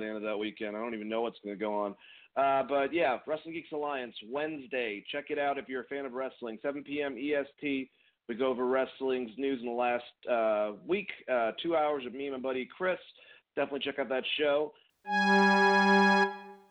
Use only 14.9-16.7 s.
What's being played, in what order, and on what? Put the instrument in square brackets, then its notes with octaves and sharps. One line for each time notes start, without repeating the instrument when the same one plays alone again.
[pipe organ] G3 G#5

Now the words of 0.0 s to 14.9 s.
end of that weekend. I don't even know what's to go on. Uh, but yeah, Wrestling Geeks Alliance Wednesday. Check it out if you're a fan of wrestling. 7 p.m. EST. We go over wrestling's news in the last uh, week. Uh, two hours of me and my buddy Chris. Definitely check out that show.